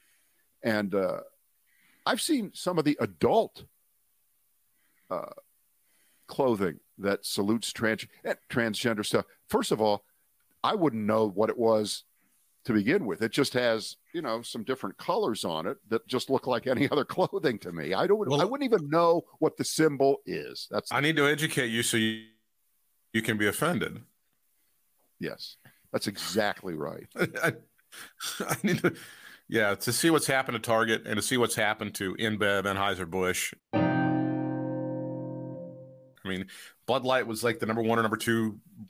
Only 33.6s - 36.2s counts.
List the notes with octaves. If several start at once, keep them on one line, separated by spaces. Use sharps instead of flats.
C3 F3 F#3 D#4 D5 G5